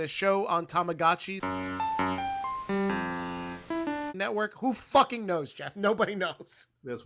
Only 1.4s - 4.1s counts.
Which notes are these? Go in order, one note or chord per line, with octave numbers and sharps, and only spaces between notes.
F#2
A5
F#2
G5
C6
G3
F2
E4
D4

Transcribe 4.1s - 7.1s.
Network? Who fucking knows, Jeff? Nobody knows. there's